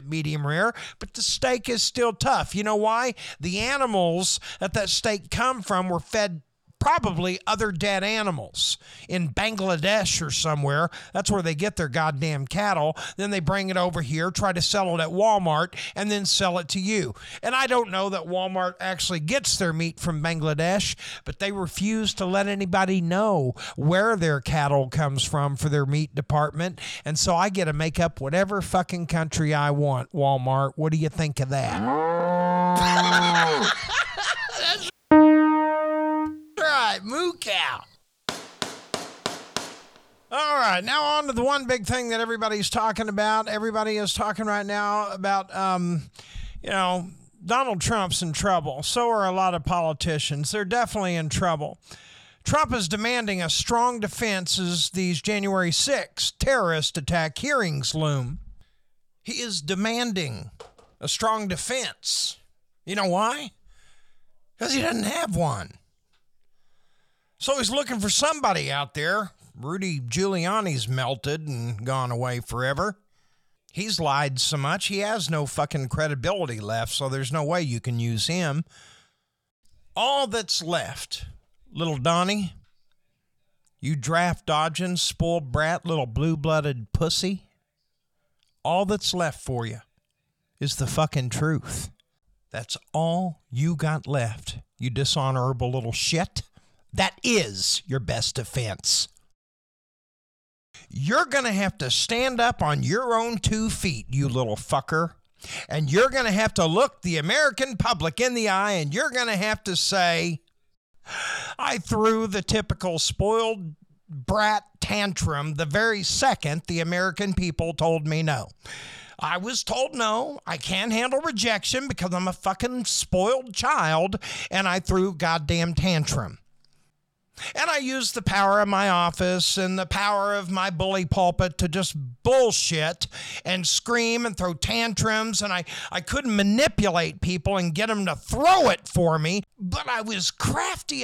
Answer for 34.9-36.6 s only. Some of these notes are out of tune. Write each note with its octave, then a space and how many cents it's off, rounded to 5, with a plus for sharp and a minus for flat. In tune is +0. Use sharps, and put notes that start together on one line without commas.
D#4 -15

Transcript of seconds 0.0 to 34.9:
it medium rare but the steak is still tough. You know why? The animals that that steak come from were fed probably other dead animals in Bangladesh or somewhere. That's where they get their goddamn cattle. Then they bring it over here, try to sell it at Walmart, and then sell it to you. And I don't know that Walmart actually gets their meat from Bangladesh, but they refuse to let anybody know where their cattle comes from for their meat department. And so I get to make up whatever fucking country I want, Walmart. What do you think of that? That's